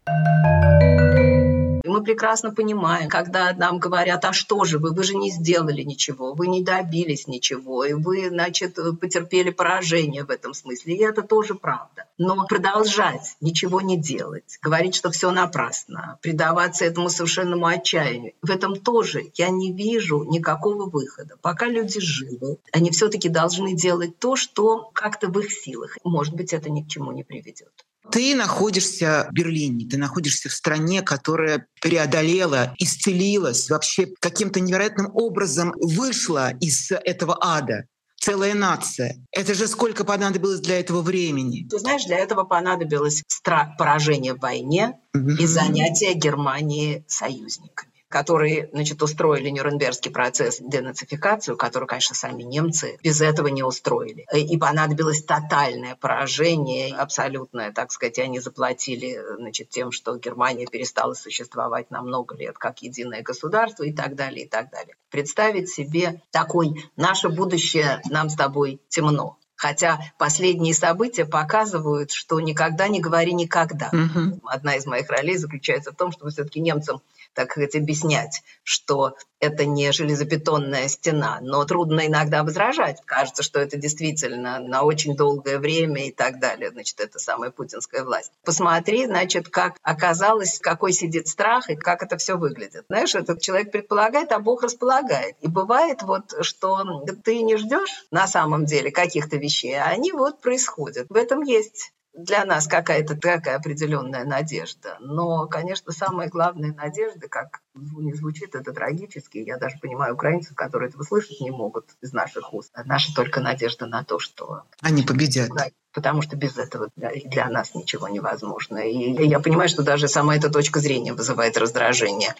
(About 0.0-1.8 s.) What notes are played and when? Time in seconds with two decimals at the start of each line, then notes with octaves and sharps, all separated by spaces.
0.07 D#3 F5
0.25 D#3 F5
0.44 F2 D#5
0.62 D#3 D5
0.81 B3 B4
0.98 D3 B4
1.12 C5
1.16 B3 B4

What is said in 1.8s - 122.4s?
И мы прекрасно понимаем, когда нам говорят, а что же вы, вы же не сделали ничего, вы не добились ничего, и вы, значит, потерпели поражение в этом смысле. И это тоже правда. Но продолжать ничего не делать, говорить, что все напрасно, предаваться этому совершенному отчаянию, в этом тоже я не вижу никакого выхода. Пока люди живы, они все-таки должны делать то, что как-то в их силах. Может быть, это ни к чему не приведет. Ты находишься в Берлине, ты находишься в стране, которая преодолела, исцелилась, вообще каким-то невероятным образом вышла из этого ада целая нация. Это же сколько понадобилось для этого времени? Ты знаешь, для этого понадобилось страх поражения в войне и занятия Германии союзниками которые значит, устроили Нюрнбергский процесс денацификацию, который, конечно, сами немцы без этого не устроили. И понадобилось тотальное поражение, абсолютное, так сказать, они заплатили значит, тем, что Германия перестала существовать на много лет как единое государство и так далее, и так далее. Представить себе такой «наше будущее нам с тобой темно». Хотя последние события показывают, что никогда не говори никогда. Угу. Одна из моих ролей заключается в том, чтобы все-таки немцам так сказать, объяснять, что это не железобетонная стена, но трудно иногда возражать. Кажется, что это действительно на очень долгое время и так далее. Значит, это самая путинская власть. Посмотри, значит, как оказалось, какой сидит страх и как это все выглядит. Знаешь, этот человек предполагает, а Бог располагает. И бывает вот, что ты не ждешь на самом деле каких-то вещей, а они вот происходят. В этом есть для нас какая-то такая определенная надежда. Но, конечно, самая главная надежда, как не звучит это трагически, я даже понимаю украинцев, которые этого слышать не могут из наших уст. А наша только надежда на то, что... Они победят. Потому что без этого для, для нас ничего невозможно. И я понимаю, что даже сама эта точка зрения вызывает раздражение.